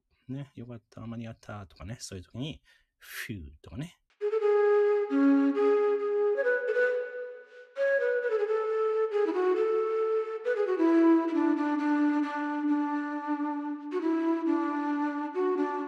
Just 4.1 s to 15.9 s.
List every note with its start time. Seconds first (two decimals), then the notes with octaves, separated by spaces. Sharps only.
4.21 G#4
4.31 A4
4.40 G#4
5.10 C#4
5.55 G#4
5.99 G#4
6.36 C#5
6.44 B4
6.68 A4
6.74 B4
7.77 C#5
8.00 B4
8.22 B4
8.30 A4
8.39 G#4
8.48 A4
9.11 G#4
9.27 E4
9.33 F#4
9.56 A4
10.45 B4
10.56 G#4
10.67 F#4
10.78 E4
11.28 E4
11.34 D4
11.57 D4
11.79 D4
12.23 D4
12.68 D4
13.92 F#4
14.01 E4
14.46 D4
15.34 F#4
15.57 D4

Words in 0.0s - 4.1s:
ね。よかった。間に合った。とかね。そういう時に、few とかね。